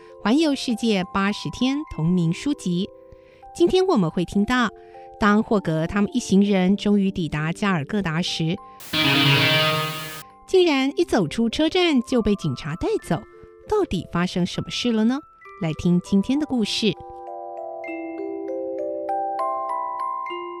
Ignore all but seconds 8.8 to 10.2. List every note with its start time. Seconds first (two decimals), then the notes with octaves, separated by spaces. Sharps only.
8.94 D#3
9.04 C#3
9.15 D#3
9.25 C#3
9.36 D#3